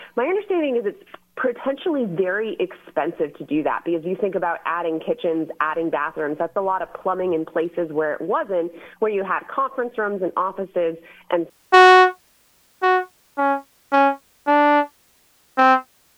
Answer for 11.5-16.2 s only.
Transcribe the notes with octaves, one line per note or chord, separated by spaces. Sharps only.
F#4
F#4
C#4
C#4
D4
C4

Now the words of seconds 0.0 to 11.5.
my understanding is it's potentially very expensive to do that because you think about adding kitchens, adding bathrooms, that's a lot of plumbing in places where it wasn't, where you had conference rooms and offices and